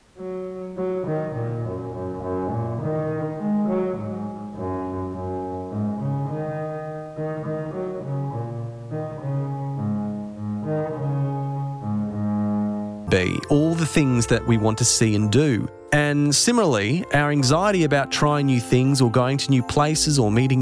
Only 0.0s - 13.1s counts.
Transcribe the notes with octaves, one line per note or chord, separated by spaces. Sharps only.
F#3
F#3
D#3
A#2
F#2
F#2
F#2
A#2
D#3
G#3
F#3
G#2
F#2
F#2
G#2
C#3
D#3
D#3
D#3
F#3
C#3
A#2
D#3
C#3
G#2
G#2
D#3
C#3
G#2
G#2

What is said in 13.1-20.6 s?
be, all the things that we want to see and do. And similarly, our anxiety about trying new things or going to new places or meeting